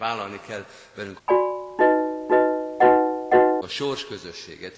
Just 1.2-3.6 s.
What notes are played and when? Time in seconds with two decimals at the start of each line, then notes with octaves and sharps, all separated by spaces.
1.28 F#4 D5 G#5 B5
1.79 D#4 F#4 B4 D#5
2.29 D#4 F#4 B4 D#5
2.80 D#4 F#4 B4 D#5 F#5
3.32 D#4 F#4 B4 D#5 F#5